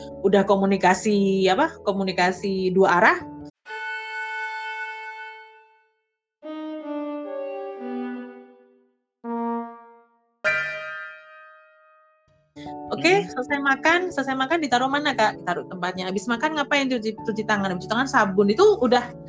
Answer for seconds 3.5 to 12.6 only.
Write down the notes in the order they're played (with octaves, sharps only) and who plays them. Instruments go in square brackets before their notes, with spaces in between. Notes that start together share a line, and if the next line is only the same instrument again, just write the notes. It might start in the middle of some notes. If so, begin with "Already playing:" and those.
[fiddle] A4 [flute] F#6
[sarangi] D#4
D4
[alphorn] G4 [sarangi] C#5
[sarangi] B3
[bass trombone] A#3
[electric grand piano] D#5 F6 G6 A6 B6 D7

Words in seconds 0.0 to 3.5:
udah komunikasi apa komunikasi dua arah